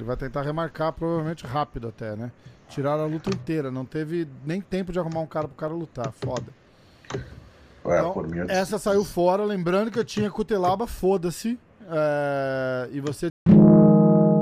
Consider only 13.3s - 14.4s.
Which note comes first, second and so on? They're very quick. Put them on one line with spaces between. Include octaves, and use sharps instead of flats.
F3 G#3 D#3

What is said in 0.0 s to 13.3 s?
vai tentar remarcar provavelmente rápido até, né? Tiraram a luta inteira, não teve nem tempo de arrumar um cara pro cara lutar, foda. É, então, mim, essa saiu fora, lembrando que eu tinha Cutelaba, foda-se. É, e você